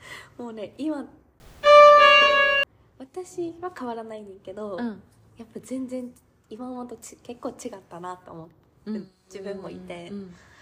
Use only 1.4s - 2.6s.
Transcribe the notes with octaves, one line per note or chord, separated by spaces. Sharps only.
D5
C#5